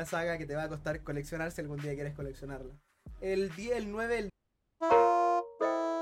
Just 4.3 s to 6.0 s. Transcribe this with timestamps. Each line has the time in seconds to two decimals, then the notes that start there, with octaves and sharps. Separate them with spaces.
4.82 E4
4.89 F4 A#4 C#5 F#5 A#5 C#6
5.61 E4 A4 C5 D#5 G5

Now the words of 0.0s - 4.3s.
saga que te va a costar coleccionar si algún día quieres coleccionarla. El, 10, el 9 el